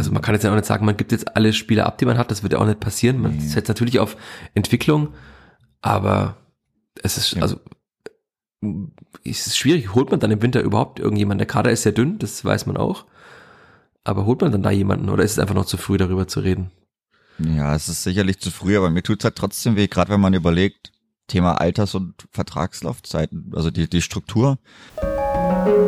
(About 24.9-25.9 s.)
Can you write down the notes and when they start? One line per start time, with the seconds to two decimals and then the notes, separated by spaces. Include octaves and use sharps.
24.98 D#5
25.02 D#3 C#5
25.18 G#5
25.34 F3 G#5
25.44 C#5
25.50 F#3 C5
25.66 G#3 G#4